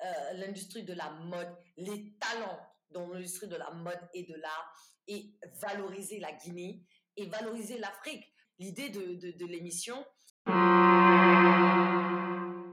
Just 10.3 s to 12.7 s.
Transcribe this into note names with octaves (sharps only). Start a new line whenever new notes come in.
F3 F#3